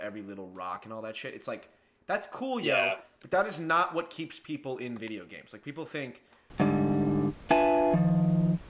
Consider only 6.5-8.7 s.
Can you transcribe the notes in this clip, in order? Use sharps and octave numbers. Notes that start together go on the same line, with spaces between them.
G#2 D3 G3
D4 F4 B4 E5 G#5 A5
D#3 F3